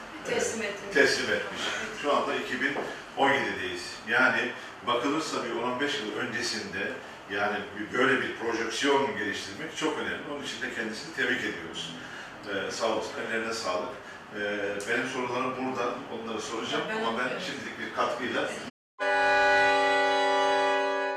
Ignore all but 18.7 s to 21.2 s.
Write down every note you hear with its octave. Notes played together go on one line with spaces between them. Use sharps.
C#4 G4 B4 D5 B5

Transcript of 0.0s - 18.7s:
e, Teslim ettim. teslim etmiş. Şu anda 2017'deyiz. Yani bakılırsa bir 10-15 yıl öncesinde yani böyle bir projeksiyon geliştirmek çok önemli. Onun için de kendisini tebrik ediyoruz. Ee, sağ olsun, ellerine sağlık. Ee, benim sorularım burada, onları soracağım Ben- ama ben şimdilik bir katkıyla